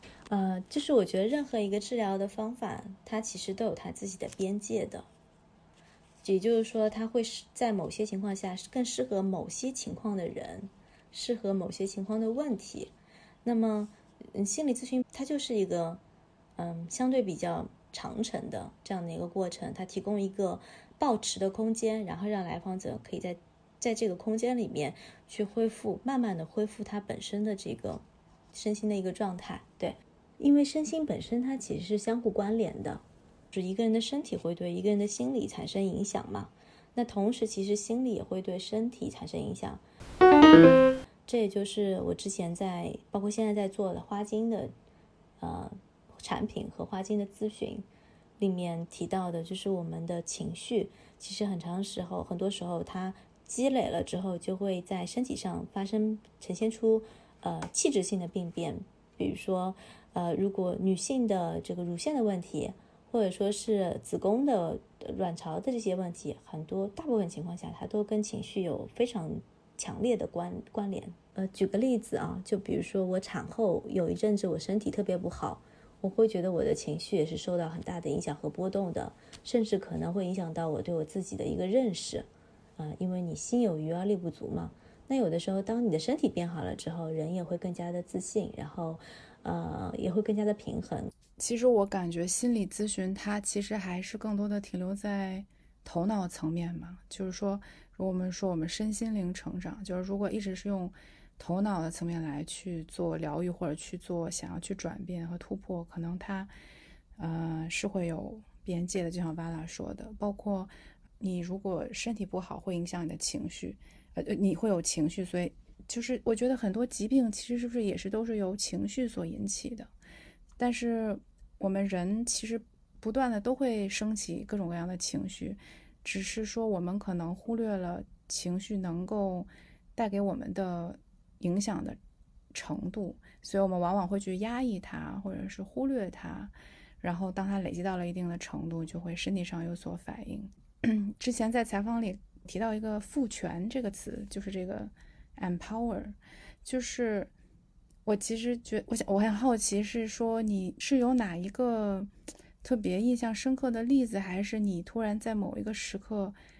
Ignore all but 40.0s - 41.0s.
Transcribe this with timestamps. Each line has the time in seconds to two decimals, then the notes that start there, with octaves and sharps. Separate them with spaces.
40.21 F#4
40.32 D4
40.42 D#4
40.53 E3
40.63 C4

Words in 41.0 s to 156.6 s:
这也就是我之前在，包括现在在做的花精的，呃，产品和花精的咨询里面提到的，就是我们的情绪，其实很长时候，很多时候它积累了之后，就会在身体上发生，呈现出呃器质性的病变，比如说。呃，如果女性的这个乳腺的问题，或者说是子宫的卵巢的这些问题，很多大部分情况下，它都跟情绪有非常强烈的关关联。呃，举个例子啊，就比如说我产后有一阵子我身体特别不好，我会觉得我的情绪也是受到很大的影响和波动的，甚至可能会影响到我对我自己的一个认识。啊，因为你心有余而力不足嘛。那有的时候，当你的身体变好了之后，人也会更加的自信，然后。呃，也会更加的平衡。其实我感觉心理咨询它其实还是更多的停留在头脑层面嘛。就是说，如果我们说我们身心灵成长，就是如果一直是用头脑的层面来去做疗愈或者去做想要去转变和突破，可能它呃是会有边界的。就像巴拉说的，包括你如果身体不好，会影响你的情绪，呃，你会有情绪，所以。就是我觉得很多疾病其实是不是也是都是由情绪所引起的，但是我们人其实不断的都会升起各种各样的情绪，只是说我们可能忽略了情绪能够带给我们的影响的程度，所以我们往往会去压抑它，或者是忽略它，然后当它累积到了一定的程度，就会身体上有所反应。之前在采访里提到一个“赋权”这个词，就是这个。Empower，就是我其实觉，我想我很好奇，是说你是有哪一个特别印象深刻的例子，还是你突然在某一个时刻